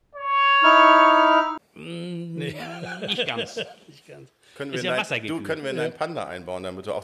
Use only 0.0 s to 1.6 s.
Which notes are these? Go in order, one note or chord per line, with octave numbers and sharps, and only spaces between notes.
C#5
D#4 E4 F6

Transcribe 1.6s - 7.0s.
Nicht ganz. Nicht ganz. Können wir, in ja dein, du, können wir in deinen Panda einbauen, damit du auch